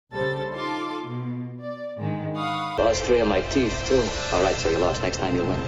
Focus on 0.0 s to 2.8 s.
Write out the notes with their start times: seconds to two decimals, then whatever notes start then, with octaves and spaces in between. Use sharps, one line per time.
0.12 A#1 C#3 G3 A4 C5 A6
0.53 D#4 F4 A4 C6 D6
1.02 B2
1.61 D5
1.98 G#2 D3 D#3 G#3
2.35 F5 F#5 B5 C#6 D#6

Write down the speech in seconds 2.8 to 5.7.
Lost three of my teeth, too. All right, so you lost. Next time you'll win.